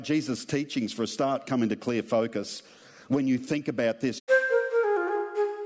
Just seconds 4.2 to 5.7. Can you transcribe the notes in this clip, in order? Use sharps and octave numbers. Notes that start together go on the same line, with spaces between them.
C5
A#4
A#4
G#4
F4
G#4
G#4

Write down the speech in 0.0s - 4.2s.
Jesus' teachings, for a start, come into clear focus when you think about this.